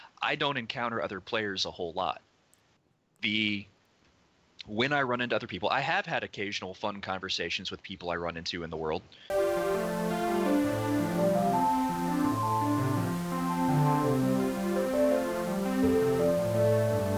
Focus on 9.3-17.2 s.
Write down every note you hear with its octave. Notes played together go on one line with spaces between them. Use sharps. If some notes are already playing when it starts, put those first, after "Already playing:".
Already playing: G4 D5
F4
F3
A3
A3
F4 F5
G3
D4 C5
A2
D4
F3
G3 D5
C3 F5
C4 A5
C4
F3
D4
A2 C6
C6
A2 A5
D4 C6
C3
F3
F3
C4 C6
C4 A5
D3 G5
A5
C4 C6
A4
C3 C5
G3
F4
G3
C4 C5
A3 D5
F4 C5
F3
G3
C4
F2 A4
C3
F3 D5
A2
A3 D5
A3
G2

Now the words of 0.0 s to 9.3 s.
I don't encounter other players a whole lot. The when I run into other people, I have had occasional fun conversations with people I run into in the world.